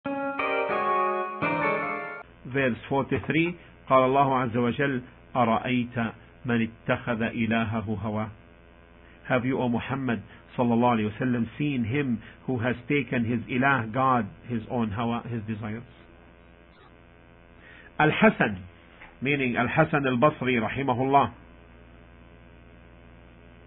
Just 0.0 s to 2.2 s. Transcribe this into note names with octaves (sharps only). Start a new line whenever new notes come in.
C#4
G4 A#4 C5 D5 D#5
G#3 F#4 G#4 C#5
E3 D4 C5 D5 A#5
G#3 A4 C#5 A5
F5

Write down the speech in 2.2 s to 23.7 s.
verse 43, قال الله عز وجل أرأيت من اتخذ إلهه هواه have you, O Muhammad sallallahu alayhi wasallam, seen him who has taken his ilah God, his own hawa, his desires? Al-Hasan, meaning Al-Hasan al-Basri rahimahullah.